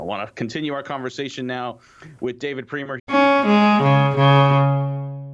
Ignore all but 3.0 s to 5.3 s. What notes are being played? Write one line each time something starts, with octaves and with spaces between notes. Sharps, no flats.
C#4
G#3
C#3
C#3